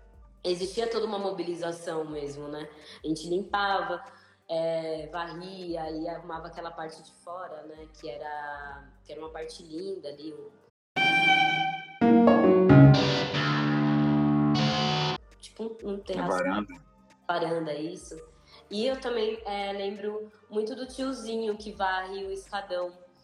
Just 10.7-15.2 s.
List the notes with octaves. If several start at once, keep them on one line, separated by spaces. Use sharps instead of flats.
G5
A#3
C#5
F#3
C#2
G3 B3
D2
F#4 C5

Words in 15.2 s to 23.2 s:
tipo um, um terraço. varanda. Varanda, isso. E eu também é, lembro muito do tiozinho que varre o escadão,